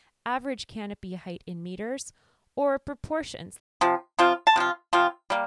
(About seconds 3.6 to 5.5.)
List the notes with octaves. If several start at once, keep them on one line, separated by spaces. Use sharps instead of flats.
C3 F3
C3 F3 C4 F4
A5
C3 F3 F4
C3 F3 C4 F4
G3 A#3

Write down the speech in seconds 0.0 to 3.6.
average canopy height in meters, or proportions